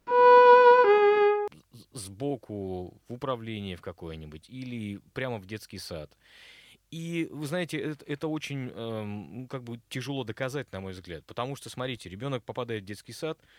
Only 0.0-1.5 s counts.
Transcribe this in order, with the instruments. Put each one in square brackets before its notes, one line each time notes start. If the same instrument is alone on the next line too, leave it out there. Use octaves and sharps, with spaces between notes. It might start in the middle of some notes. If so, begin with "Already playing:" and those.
[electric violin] B4
G#4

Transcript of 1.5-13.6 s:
сбоку в управление в какое-нибудь или прямо в детский сад. И вы знаете, это, это очень э, как бы тяжело доказать, на мой взгляд. Потому что, смотрите, ребенок попадает в детский сад,